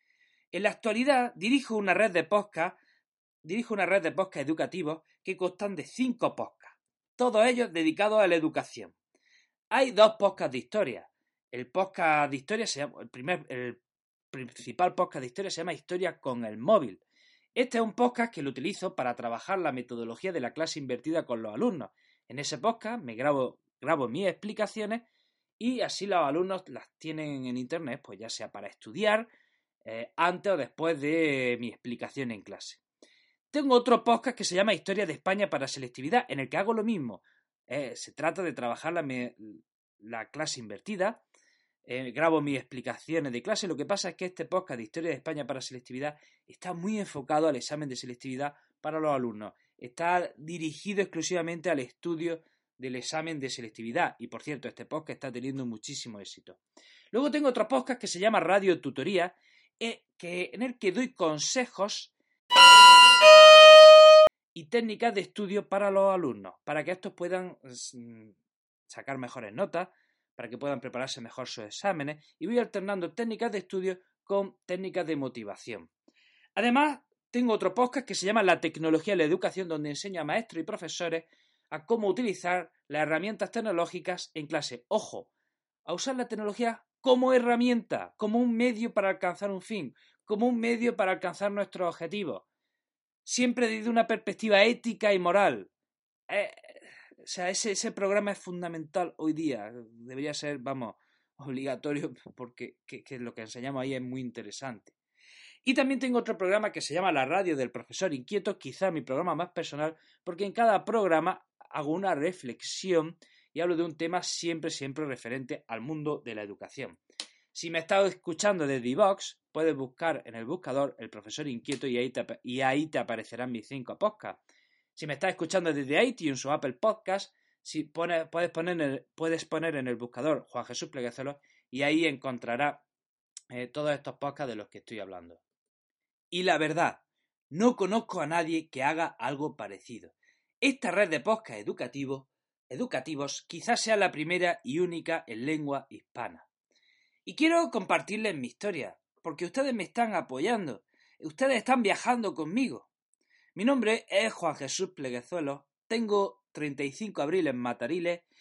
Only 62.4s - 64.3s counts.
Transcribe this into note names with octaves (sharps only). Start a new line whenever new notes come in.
B5 F6
D#5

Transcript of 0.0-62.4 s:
En la actualidad dirijo una red de podcast, dirijo una red de podcast educativos que constan de cinco podcasts, todos ellos dedicados a la educación. Hay dos podcasts de historia. El podcast de historia se llama, el primer, el principal podcast de historia se llama Historia con el móvil, este es un podcast que lo utilizo para trabajar la metodología de la clase invertida con los alumnos. En ese podcast me grabo, grabo mis explicaciones y así los alumnos las tienen en internet, pues ya sea para estudiar eh, antes o después de mi explicación en clase. Tengo otro podcast que se llama Historia de España para Selectividad, en el que hago lo mismo. Eh, se trata de trabajar la, la clase invertida eh, grabo mis explicaciones de clase. Lo que pasa es que este podcast de Historia de España para Selectividad está muy enfocado al examen de selectividad para los alumnos. Está dirigido exclusivamente al estudio del examen de selectividad. Y por cierto, este podcast está teniendo muchísimo éxito. Luego tengo otro podcast que se llama Radio Tutoría, eh, que, en el que doy consejos